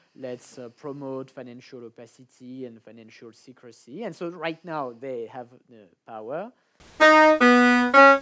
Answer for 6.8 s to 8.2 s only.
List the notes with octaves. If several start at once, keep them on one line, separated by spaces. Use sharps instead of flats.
D#4
B3
C#4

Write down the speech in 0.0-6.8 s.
let's uh, promote financial opacity and financial secrecy. And so right now they have the power.